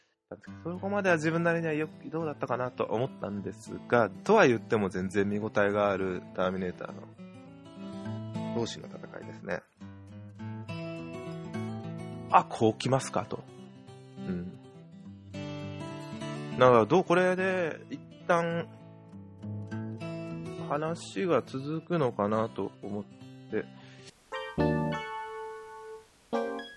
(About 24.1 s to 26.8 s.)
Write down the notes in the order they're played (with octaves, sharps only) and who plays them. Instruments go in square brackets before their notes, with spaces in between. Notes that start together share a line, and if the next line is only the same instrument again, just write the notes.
[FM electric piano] A4 C5 A#5 D6 G6
D#2 F#3 A#3 D4 A5
A4 A5 C#6 F#6
A#3 C#4 G4 C5 G5
G#6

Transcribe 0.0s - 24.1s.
たんですけど、そこまでは自分なりにはよどうだったかなと思ったんですが、とは言っても全然見応えがあるターミネーターの同士の戦いですね。あ、こう来ますかと。うん。だからどう、これで一旦話が続くのかなと思っ、